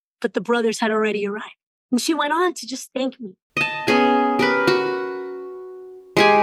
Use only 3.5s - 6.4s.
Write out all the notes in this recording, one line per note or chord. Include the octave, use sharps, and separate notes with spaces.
D#5 A5
B3 C#4 G#4 G#5
G4 A#4 B4
F#4
G#3 G4 G#5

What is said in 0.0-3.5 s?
but the brothers had already arrived. And she went on to just thank me.